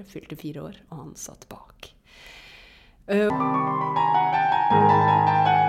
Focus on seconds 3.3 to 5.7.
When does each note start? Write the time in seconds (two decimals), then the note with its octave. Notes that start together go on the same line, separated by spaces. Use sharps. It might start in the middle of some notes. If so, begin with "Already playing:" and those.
Already playing: C3 D#3 G3 C4 A5 B5
3.40 D6
3.54 C#6
3.67 C6
3.81 B5
3.96 G#5 A#5
4.14 F#5 G#5
4.33 G5 A5
4.52 G#5 A#5
4.70 G#2 D#3 G#3 G#5 A#5
4.81 A#5
4.89 A5 B5
5.01 A5
5.08 G#5 A#5
5.27 G5 A5
5.45 F#5 G#5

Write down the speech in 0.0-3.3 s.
Jeg Fylte fire år, og han satt bak. Eh,